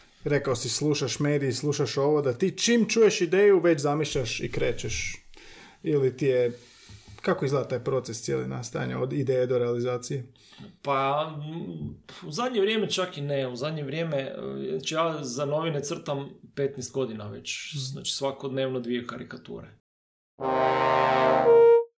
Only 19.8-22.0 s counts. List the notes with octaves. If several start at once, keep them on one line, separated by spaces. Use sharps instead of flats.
D#2 C3
A#4